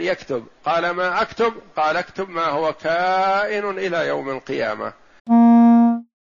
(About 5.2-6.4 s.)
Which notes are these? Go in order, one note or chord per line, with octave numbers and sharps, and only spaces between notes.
A#3